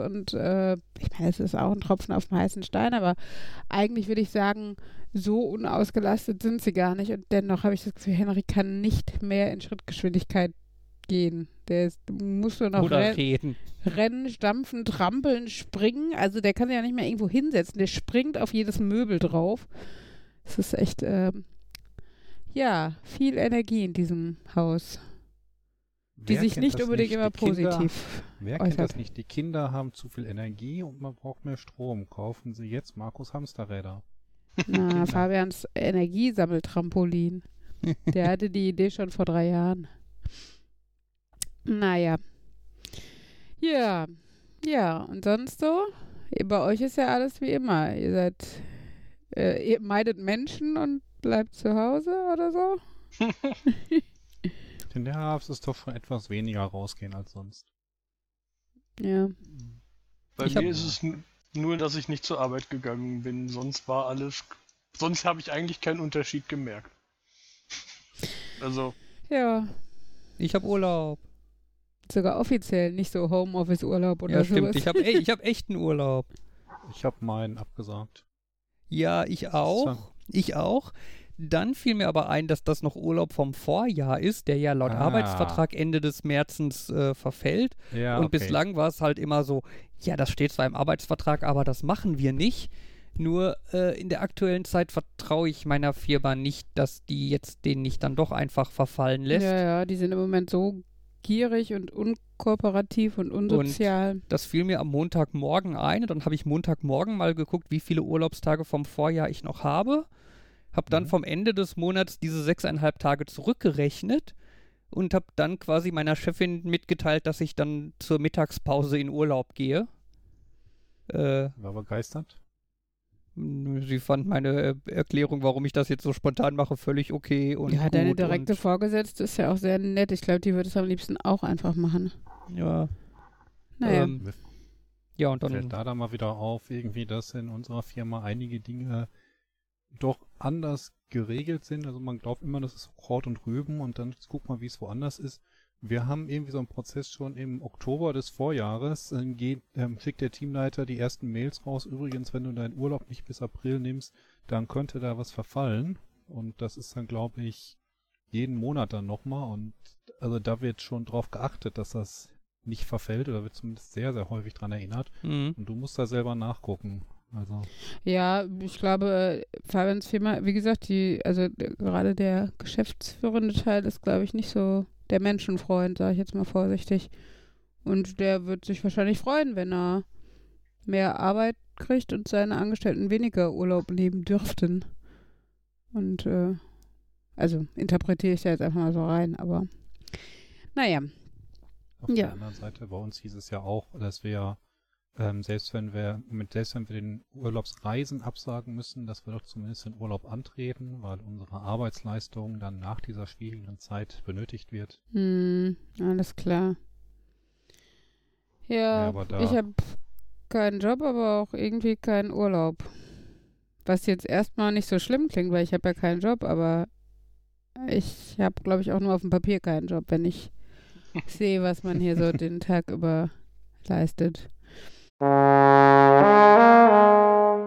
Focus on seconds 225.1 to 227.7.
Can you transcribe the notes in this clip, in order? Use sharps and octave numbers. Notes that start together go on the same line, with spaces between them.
C#3
G#3
A#3
G#3